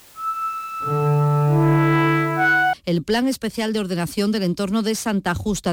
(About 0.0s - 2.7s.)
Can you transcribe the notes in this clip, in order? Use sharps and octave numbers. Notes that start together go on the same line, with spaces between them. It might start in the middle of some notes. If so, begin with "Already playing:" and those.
E6
D3
E4
F#5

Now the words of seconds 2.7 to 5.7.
el Plan Especial de Ordenación del entorno de Santa Justa.